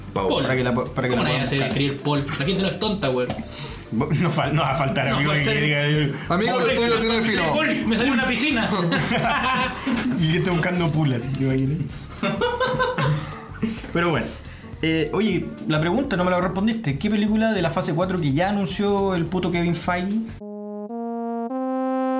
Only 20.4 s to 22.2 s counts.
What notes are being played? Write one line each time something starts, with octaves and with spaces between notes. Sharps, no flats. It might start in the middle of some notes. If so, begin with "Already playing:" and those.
Already playing: G#3
A#3
C4